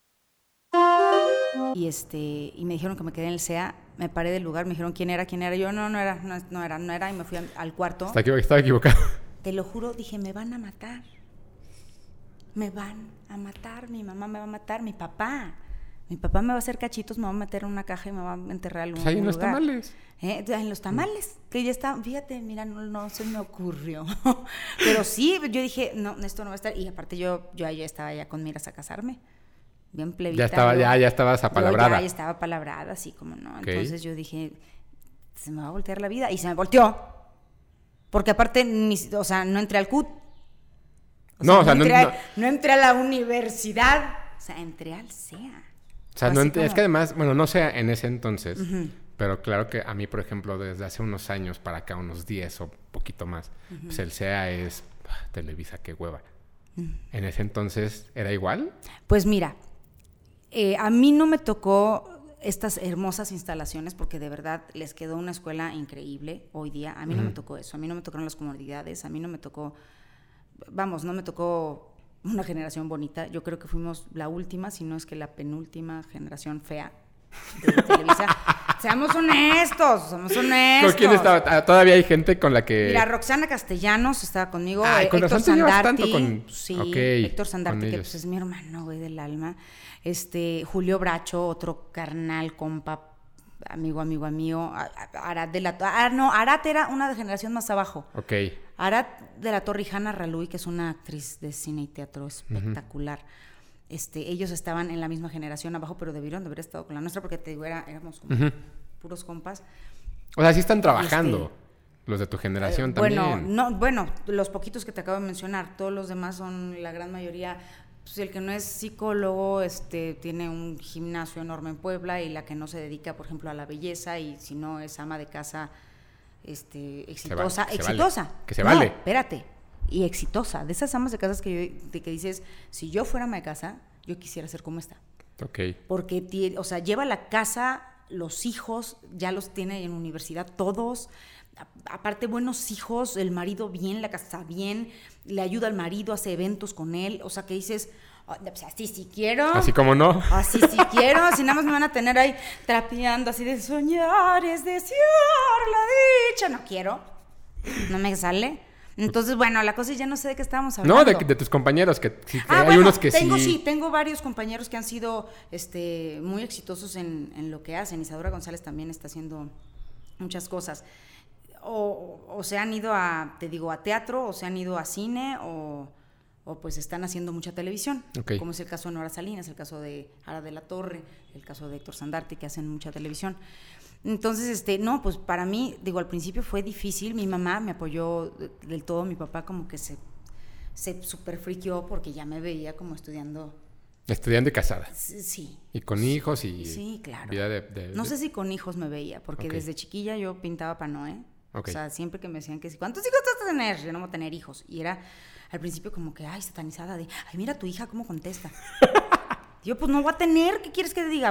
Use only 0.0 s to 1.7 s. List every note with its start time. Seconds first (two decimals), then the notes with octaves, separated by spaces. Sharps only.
0.74 F4 C6
0.97 G4
1.12 D#5
1.26 C5
1.54 C4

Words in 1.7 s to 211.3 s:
y este y me dijeron que me quedé en el SEA, me paré del lugar, me dijeron quién era, quién era, yo no, no era, no, no era, no era, y me fui al, al cuarto. Está equivo- Estaba equivocado. Te lo juro, dije, me van a matar. Me van a matar, mi mamá me va a matar, mi papá. Mi papá me va a hacer cachitos, me va a meter en una caja y me va a enterrar en Pues ahí algún en los lugar. tamales. Eh, En los tamales, que ya está, fíjate, mira, no, no se me ocurrió. Pero sí, yo dije, no, esto no va a estar. Y aparte yo, yo ya estaba ya con miras a casarme. Bien plebita. Ya estaba, yo- ya, ya estabas apalabrada. Ya estaba palabrada, así como no. Entonces yo dije, se me va a voltear la vida. Y se me volteó. Porque aparte, ni, o sea, no entré al CUT. No, o sea, no- entré, no entré a la universidad. O sea, entré al SEA. O sea, no es que además, bueno, no sé en ese entonces, pero claro que a mí, por ejemplo, desde hace unos años para acá, unos 10 o poquito más, pues el SEA es ah, Televisa, qué hueva. En ese entonces, ¿era igual? Pues mira, eh, a mí no me tocó estas hermosas instalaciones porque de verdad les quedó una escuela increíble hoy día. A mí no me tocó eso, a mí no me tocaron las comodidades, a mí no me tocó, vamos, no me tocó una generación bonita. Yo creo que fuimos la última, si no es que la penúltima generación fea de Televisa. seamos honestos, seamos honestos. ¿Con quién estaba? Ah, Todavía hay gente con la que... Mira, Roxana Castellanos estaba conmigo. Ay, con Héctor Sandarti. tanto con- Sí, Héctor Sandarti, que pues es mi hermano, güey, del alma. Este, Julio Bracho, otro carnal, compa, amigo, amigo, amigo. Arat de la Ah, no, Arat era una generación más abajo. Ok. Arat de la Torre y Hanna Ralui, que es una actriz de cine y teatro espectacular. Este, ellos estaban en la misma generación abajo, pero debieron de haber estado con la nuestra porque te digo, era, éramos como puros compas. O sea, sí están trabajando los de tu generación Eh, también. Bueno, no, bueno, los poquitos que te acabo de mencionar, todos los demás son la gran mayoría. Pues el que no es psicólogo, este, tiene un gimnasio enorme en Puebla y la que no se dedica, por ejemplo, a la belleza y si no es ama de casa, este, exitosa, que se vale, exitosa. que se No, vale. espérate, y exitosa. De esas amas de casas que, yo- de que dices, si yo fuera ama de casa, yo quisiera ser como esta Ok. porque o sea, lleva la casa, los hijos, ya los tiene en universidad todos. Aparte, buenos hijos, el marido bien, la casa bien, le ayuda al marido, hace eventos con él. O sea, que dices, "Ah, pues así sí quiero. Así como no. Así sí quiero, si nada más me van a tener ahí trapeando así de soñar es desear la dicha. No quiero, no me sale. Entonces, bueno, la cosa es ya no sé de qué estábamos hablando. No, de, de tus compañeros, que, Ah, hay bueno, unos que tengo, sí. tengo varios compañeros que han sido este, muy exitosos en, en lo que hacen. Isadora González también está haciendo muchas cosas. O, o se han ido a, te digo, a teatro, o se han ido a cine, o, o pues están haciendo mucha televisión. Como es el caso de Nora Salinas, el caso de Ara de la Torre, el caso de Héctor Sandarti, que hacen mucha televisión. Entonces, este, no, pues para mí, digo, al principio fue difícil. Mi mamá me apoyó de- del todo, mi papá como que se, se super friqueó porque ya me veía como estudiando. Estudiante casada. Sí, Y con hijos y. Sí, claro. Vida de. de- no sé si con hijos me veía, porque desde chiquilla yo pintaba para Noé. O sea, siempre que me decían que sí, ¿cuántos hijos vas a tener? Yo no voy a tener hijos. Y era al principio como que, ay, satanizada de, ay, mira tu hija cómo contesta. yo, pues no voy a tener, ¿qué quieres que te diga?